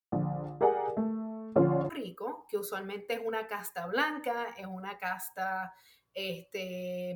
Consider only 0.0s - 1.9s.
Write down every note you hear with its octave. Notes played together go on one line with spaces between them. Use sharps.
A#1 D3
G4 G#4 A#4 D5 F#5 G#5
A3
A#1 D3 C#4 F4